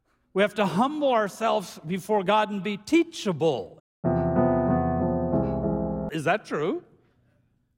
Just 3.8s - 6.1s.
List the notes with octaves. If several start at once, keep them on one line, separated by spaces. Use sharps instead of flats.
E2 C3 F3 B3
E2 C3 F3 B3
E2 C3 F3 B3
E2 C3 F3 B3
C2 C3 E3 G#3
C2 C3 E3 G#3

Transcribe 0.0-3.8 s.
We have to humble ourselves before God and be teachable.